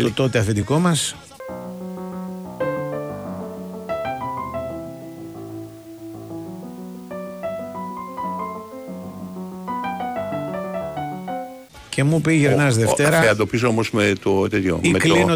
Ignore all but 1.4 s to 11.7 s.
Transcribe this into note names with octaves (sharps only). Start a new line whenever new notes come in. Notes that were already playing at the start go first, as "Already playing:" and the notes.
Already playing: C5
B1
F#3
F#3
F#3
F#3
F#3
B1
D3 C5
D3
A3 D5
G1
F#2
A3
F#2
A3
D2 E5
C3 G5
C3 B5
E1 C6
C3 E5
E3
C3
E3
A1
A1
A2
A2
A2
A2
A1
E3
F#3
B3
F#3
B3
F#3 D5
F#3
G1 E5
B3
F#3 B5
F#3
C6
C4
B5
F#2
A3 C6
A3
C4
F#2
G1
F#2
F#3
F#3
B3 B5
F#2 G5
B3 F#5
G1 E5
D3 E5
F#3
D5
F#3
E5
D2
D3 F#5
F#3
C4 F#5
C4